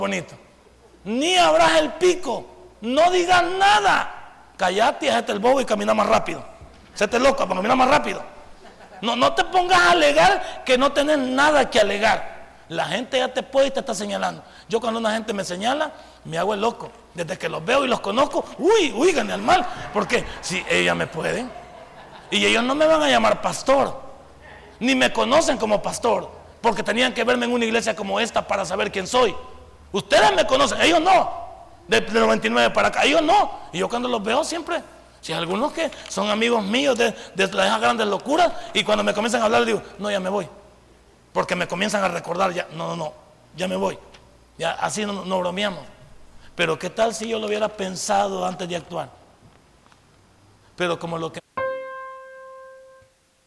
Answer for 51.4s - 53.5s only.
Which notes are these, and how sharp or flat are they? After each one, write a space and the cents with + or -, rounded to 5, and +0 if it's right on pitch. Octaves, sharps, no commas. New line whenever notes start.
C5 +10